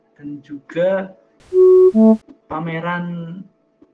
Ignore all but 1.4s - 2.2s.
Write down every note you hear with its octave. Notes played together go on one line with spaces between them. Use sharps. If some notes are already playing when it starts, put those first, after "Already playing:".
F#4
A3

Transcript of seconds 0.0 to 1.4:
dan juga